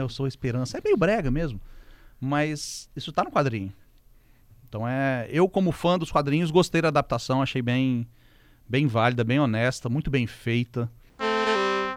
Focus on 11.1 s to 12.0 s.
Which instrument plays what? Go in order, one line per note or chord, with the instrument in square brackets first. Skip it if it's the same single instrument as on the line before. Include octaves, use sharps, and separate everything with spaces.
[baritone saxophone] A3 [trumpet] C4
[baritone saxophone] A3
G3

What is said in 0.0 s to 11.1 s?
Eu sou esperança. É meio brega mesmo. Mas isso tá no quadrinho. Então é. Eu, como fã dos quadrinhos, gostei da adaptação, achei bem, bem válida, bem honesta, muito bem feita.